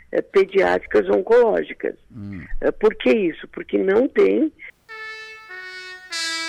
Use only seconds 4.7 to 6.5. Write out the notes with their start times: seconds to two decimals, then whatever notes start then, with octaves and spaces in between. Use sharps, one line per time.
4.89 A4
5.50 F#4
6.12 E4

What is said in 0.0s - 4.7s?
pediátricas oncológicas. Hum. É, por que isso? Porque não tem,